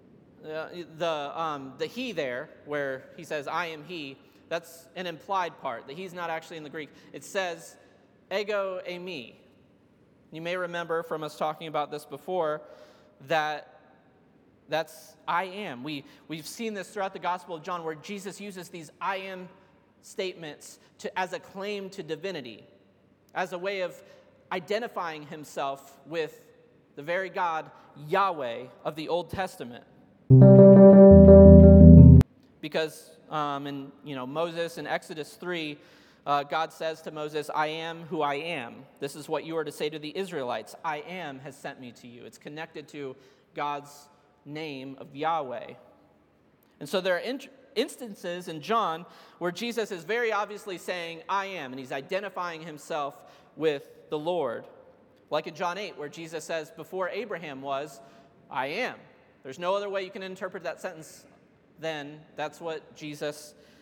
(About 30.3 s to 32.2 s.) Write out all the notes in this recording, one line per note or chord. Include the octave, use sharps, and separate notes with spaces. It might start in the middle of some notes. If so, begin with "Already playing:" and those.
Already playing: C3
G3
G3
G3
G3
E2
G3
E2
G3
E2
C3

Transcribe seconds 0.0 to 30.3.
uh, the, um, the he there, where he says, I am he, that's an implied part. The he's not actually in the Greek. It says, ego eimi. You may remember from us talking about this before that that's I am. We, we've seen this throughout the Gospel of John where Jesus uses these I am statements to, as a claim to divinity, as a way of identifying himself with the very God, Yahweh, of the Old Testament